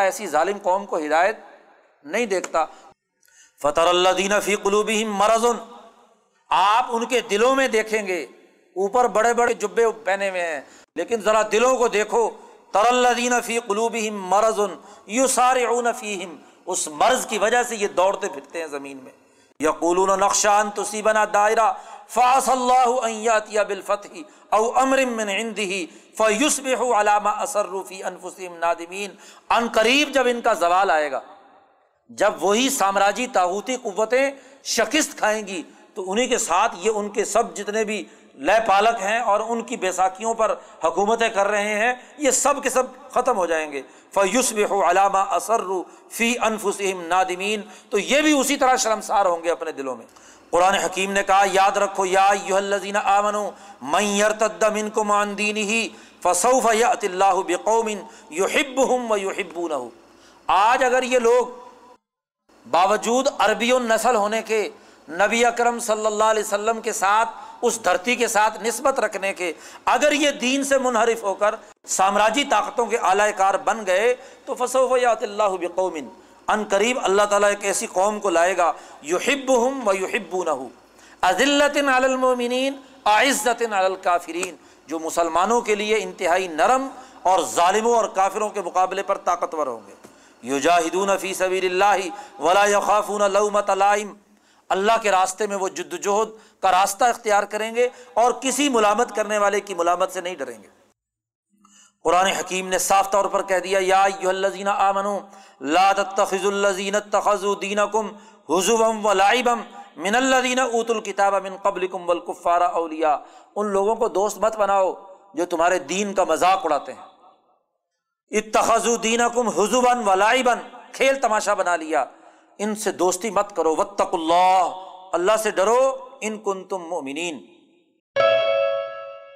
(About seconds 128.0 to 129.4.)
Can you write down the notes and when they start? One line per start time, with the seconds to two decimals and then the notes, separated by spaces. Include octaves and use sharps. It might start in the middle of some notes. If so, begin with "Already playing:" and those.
128.16 C#5 E5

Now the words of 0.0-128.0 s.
ایسی ظالم قوم کو ہدایت نہیں دیکھتا۔ فطر اللہ دین فی قلوب مرض۔ آپ ان کے دلوں میں دیکھیں گے۔ اوپر بڑے بڑے جبے پہنے ہوئے ہیں۔ لیکن ذرا دلوں کو دیکھو۔ تر اللہ دین فی قلوب مرض۔ یو سارے اس مرض کی وجہ سے یہ دوڑتے پھرتے ہیں زمین میں۔ یقولون نقشان تصیبنا دائرہ فاص اللہ بالفتح او امر من عنده فیصبح علامہ اثر فی انفسهم نادمین۔ ان قریب جب ان کا زوال آئے گا، جب وہی سامراجی تاغوتی قوتیں شکست کھائیں گی، تو انہیں کے ساتھ یہ ان کے سب جتنے بھی لے پالک ہیں اور ان کی بیساکھیوں پر حکومتیں کر رہے ہیں، یہ سب کے سب ختم ہو جائیں گے۔ فیوس بہ علامہ اثر فی انفسم نادمین تو یہ بھی اسی طرح شرمسار ہوں گے اپنے دلوں میں۔ قرآن حکیم نے کہا، یاد رکھو، یا الزین آمن میرتد من کو ماندین ہی فصوف یات اللہ بقومن یو ہب ہم و یو ہبو نہ آج اگر یہ لوگ باوجود عربی نسل ہونے کے نبی اکرم صلی اللہ علیہ وسلم کے ساتھ، اس دھرتی کے ساتھ نسبت رکھنے کے، اگر یہ دین سے منحرف ہو کر سامراجی طاقتوں کے اعلی کار بن گئے، تو فصوف یات اللہ بقومن، ان قریب اللہ تعالیٰ ایک ایسی قوم کو لائے گا یو ہب ہم و یو نہ عزلت المومنین عزت الکافرین، جو مسلمانوں کے لیے انتہائی نرم اور ظالموں اور کافروں کے مقابلے پر طاقتور ہوں گے۔ یو جاہدون فی سبیر اللہ ولا یخافون لومت علائم اللہ کے راستے میں وہ جد وجہد کا راستہ اختیار کریں گے اور کسی ملامت کرنے والے کی ملامت سے نہیں ڈریں گے۔ قرآن حکیم نے صاف طور پر کہہ دیا، یا آمن لا تتخذ الذین اتخذوا دینکم حضوا و لعبا من الذین اوتوا الکتاب من قبلکم والکفار اولیاء۔ ان لوگوں کو دوست مت بناؤ جو تمہارے دین کا مذاق اڑاتے ہیں۔ اتخذوا دینکم حضوا و لعبا، کھیل تماشا بنا لیا۔ ان سے دوستی مت کرو وطق اللہ اللہ سے ڈرو، ان کن تم مومنین